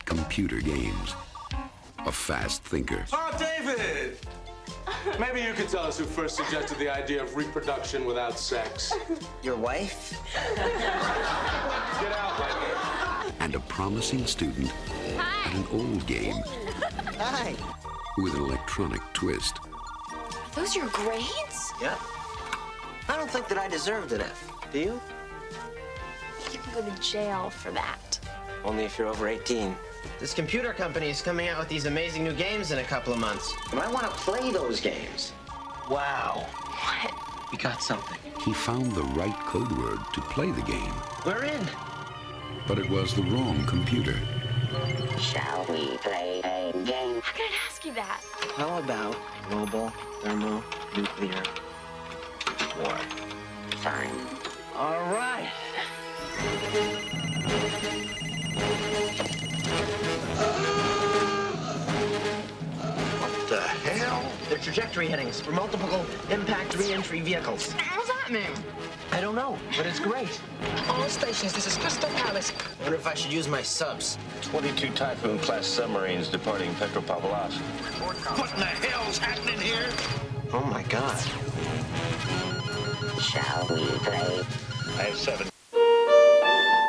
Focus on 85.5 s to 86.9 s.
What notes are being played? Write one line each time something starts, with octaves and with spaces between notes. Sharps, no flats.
A#4
D5
A5